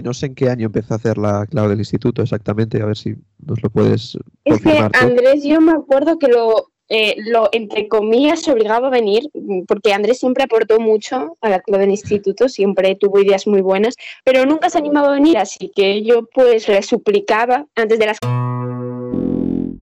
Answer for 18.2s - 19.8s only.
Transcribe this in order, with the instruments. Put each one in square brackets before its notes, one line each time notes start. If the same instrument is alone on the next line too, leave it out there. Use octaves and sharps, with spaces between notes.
[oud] B2
[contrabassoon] F1